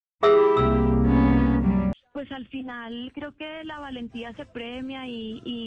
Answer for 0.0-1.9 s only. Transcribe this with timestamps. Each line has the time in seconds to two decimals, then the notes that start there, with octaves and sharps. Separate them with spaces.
0.23 E4 G4 G#4 E5 E6
0.57 C2 A#3 E6
1.05 B3 C#4
1.60 F#2 F#3 G3